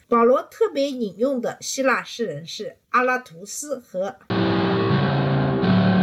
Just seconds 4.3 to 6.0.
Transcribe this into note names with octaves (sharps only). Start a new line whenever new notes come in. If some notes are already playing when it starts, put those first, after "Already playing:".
Already playing: A2 F#3 E4 G4
C#3 G3
A2 F#3 A3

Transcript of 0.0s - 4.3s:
保罗特别引用的希腊诗人是阿拉图斯和。